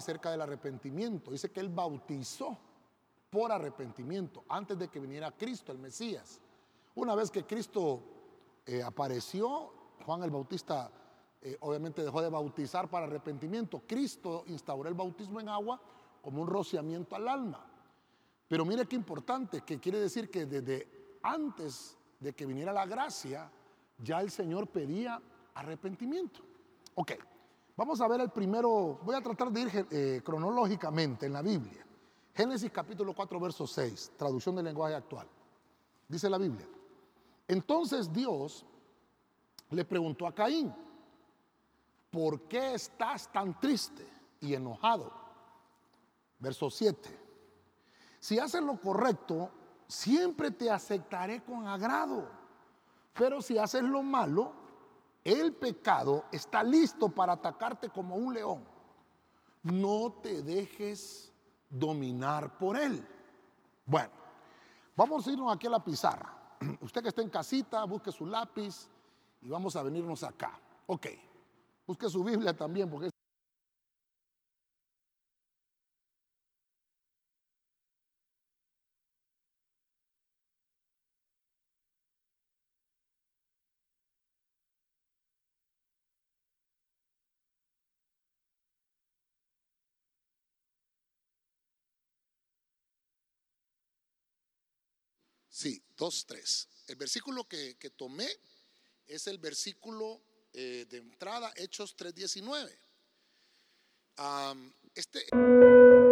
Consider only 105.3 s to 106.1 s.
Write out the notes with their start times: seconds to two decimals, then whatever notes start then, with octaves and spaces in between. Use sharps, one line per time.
105.32 B3
105.61 B4
105.91 B4